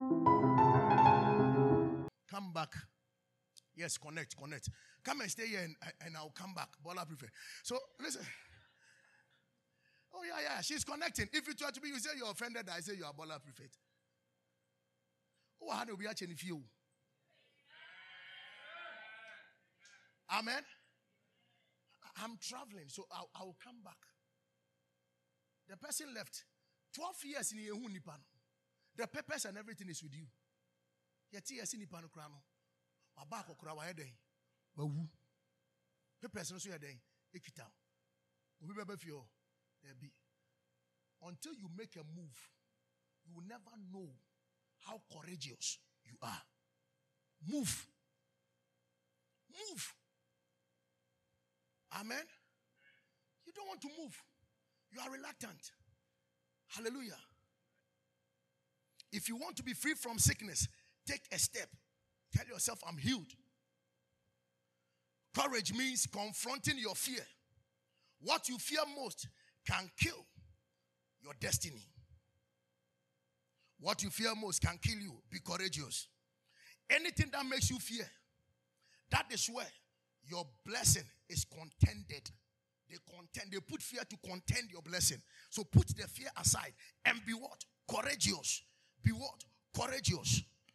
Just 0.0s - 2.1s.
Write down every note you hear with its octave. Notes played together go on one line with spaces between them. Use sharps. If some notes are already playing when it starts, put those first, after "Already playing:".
Already playing: C4
E3
C#2 B5
C3
C#2 A5
C#2
C3 G#5
A5
C#2 G#5
G#3
C3
C#3
E2